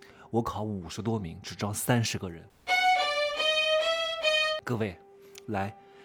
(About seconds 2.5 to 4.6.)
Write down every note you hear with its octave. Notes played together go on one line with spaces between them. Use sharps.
F#5
D5
D#5
E5
D#5